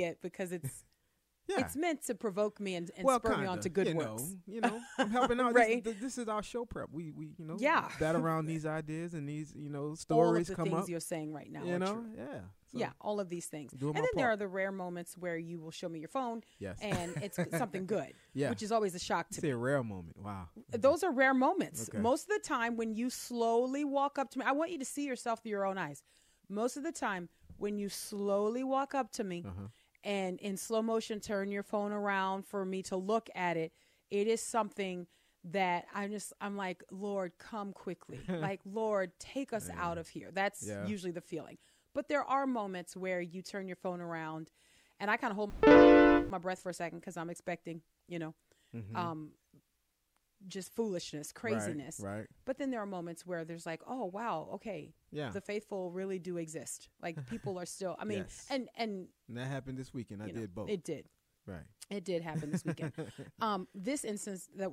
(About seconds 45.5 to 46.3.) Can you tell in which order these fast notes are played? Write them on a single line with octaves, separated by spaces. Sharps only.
A4 D4 B4 F4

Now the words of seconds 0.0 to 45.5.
know. it because it's yeah. it's meant to provoke me and, and well, spur me kinda, on to good you works. Know, you know, I'm helping out. Right. This, is- this is our show prep. We, we, you know, Yeah. bat around these ideas and these, you know, All of stories the come things up. you're saying right now you know, true. yeah, So, yeah, all of these things. And then there are the rare moments where you will show me your phone Yes. and it's something good, Yeah. which is always a shock to Say a rare moment. Wow. Those are rare moments. Okay. Most of the time, when you slowly walk up to me, I want you to see yourself through your own eyes. Most of the time, when you slowly walk up to me Uh-huh. And in slow motion turn your phone around for me to look at it, it is something that I'm just I'm like, Lord, come quickly. like, Lord, take us out of here. That's Yeah. usually the feeling. But there are moments where you turn your phone around and I kind of hold